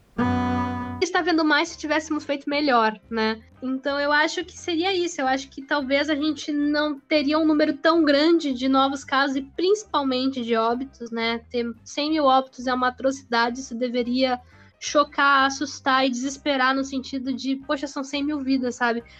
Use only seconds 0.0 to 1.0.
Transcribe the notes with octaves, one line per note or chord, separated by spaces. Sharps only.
F#2 B3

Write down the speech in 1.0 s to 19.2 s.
estar vendo mais se tivéssemos feito melhor, né? Então eu acho que seria isso. Eu acho que talvez a gente não teria um número tão grande de novos casos e principalmente de óbitos, né? Ter 100 mil óbitos é uma atrocidade. Isso deveria chocar, assustar e desesperar no sentido de, poxa, são 100 mil vidas, sabe?